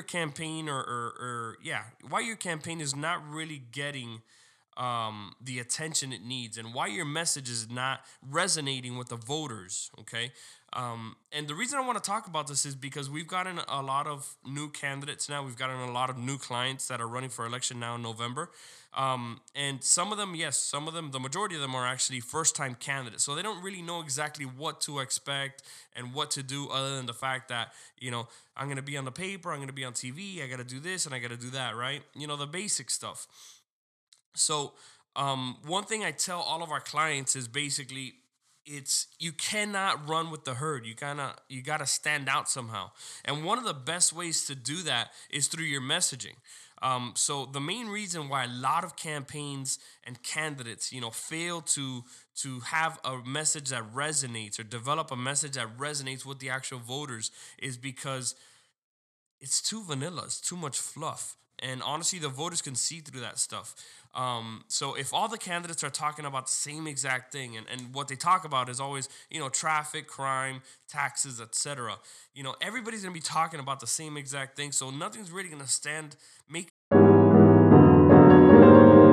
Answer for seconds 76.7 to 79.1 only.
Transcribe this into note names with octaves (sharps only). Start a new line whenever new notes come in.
G#2 E3 G3 B3 C#5
G#2 E3 G3 B3
F2 D3 F#3 B3
F2 D3 F#3 B3 C#5
C#5
G#2 D#3 G3 A#3 C#5
C5
C#5
D#3 G3 A#3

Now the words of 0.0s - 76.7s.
campaign or, or, or, yeah why your campaign is not really getting um, the attention it needs and why your message is not resonating with the voters okay? Um, and the reason i want to talk about this is because we've gotten a lot of new candidates now. We've gotten a lot of new clients that are running for election now in november. Um, and some of them yes some of them the majority of them are actually first time candidates. So they don't really know exactly what to expect and what to do other than the fact that you know i'm going to be on the paper i'm going to be on tv i got to do this and i got to do that right? You know the basic stuff so, um, one thing I tell all of our clients is basically it's you cannot run with the herd. You gotta you gotta stand out somehow. And one of the best ways to do that is through your messaging. Um, so the main reason why a lot of campaigns and candidates, you know, fail to to have a message that resonates or develop a message that resonates with the actual voters is because it's too vanilla. It's too much fluff And honestly, the voters can see through that stuff. Um, so if all the candidates are talking about the same exact thing, and, and what they talk about is always, you know, traffic, crime, taxes, etc. You know, everybody's gonna be talking about the same exact thing. So nothing's really gonna stand, make